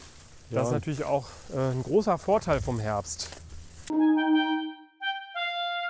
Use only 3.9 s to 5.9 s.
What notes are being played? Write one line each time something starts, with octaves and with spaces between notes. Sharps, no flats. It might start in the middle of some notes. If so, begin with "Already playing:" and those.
Already playing: D#4
G#5
G5
G5
G5
F5